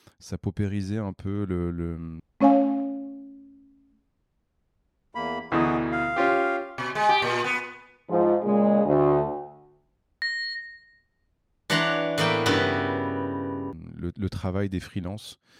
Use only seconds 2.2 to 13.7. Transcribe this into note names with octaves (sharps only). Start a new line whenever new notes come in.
A3 C#4 C#5 F5 G#5
E2 A#3 B5
D2 B2 E3 D#4 F#4 G#4
F5
C#4 F4 G4
B2
G#3
G4
A#2
B3
G#2 F3
A#2 C#3 G#3
D2
A#6
E3 D4 C#5 F#5 A#5 C6
A2 E3 A#3 B3 G5
G2 C#3 B3 E4 F#4